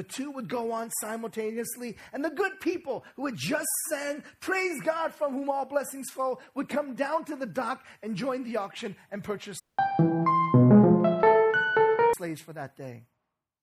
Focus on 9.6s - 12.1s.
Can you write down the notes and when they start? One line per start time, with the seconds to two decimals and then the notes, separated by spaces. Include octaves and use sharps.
9.79 G5
9.99 E3
10.26 C6
10.54 B2
10.71 G#3
10.83 F3
11.04 E5
11.23 A4
11.54 F#6
11.77 A4
11.99 A#4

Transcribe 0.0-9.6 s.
two would go on simultaneously. And the good people who had just sang, Praise God from whom all blessings flow, would come down to the dock and join the auction and purchase